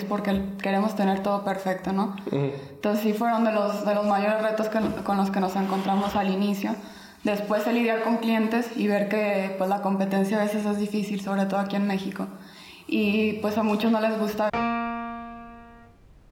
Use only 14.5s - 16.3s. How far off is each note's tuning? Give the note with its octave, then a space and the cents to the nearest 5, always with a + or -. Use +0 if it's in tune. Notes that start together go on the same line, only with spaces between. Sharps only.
A#3 +0 A#4 +0